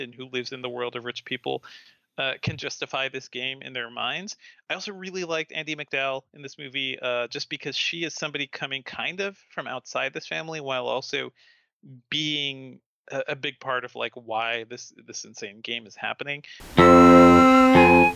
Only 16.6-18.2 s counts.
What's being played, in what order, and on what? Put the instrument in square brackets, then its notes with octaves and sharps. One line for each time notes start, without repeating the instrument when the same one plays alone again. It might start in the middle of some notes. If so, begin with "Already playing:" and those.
[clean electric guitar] F2 [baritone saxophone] C4 [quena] E6
[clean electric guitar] F2 [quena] G#5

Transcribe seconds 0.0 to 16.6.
and who lives in the world of rich people uh, can justify this game in their minds. I also really liked Andie MacDowell in this movie, uh, just because she is somebody coming kind of from outside this family, while also being a, a big part of like why this this insane game is happening.